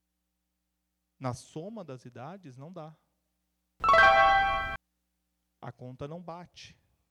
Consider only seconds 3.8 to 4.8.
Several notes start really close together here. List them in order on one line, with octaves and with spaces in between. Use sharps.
E6 C#6 E5 G6 G5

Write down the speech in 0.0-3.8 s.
Na soma das idades, não dá.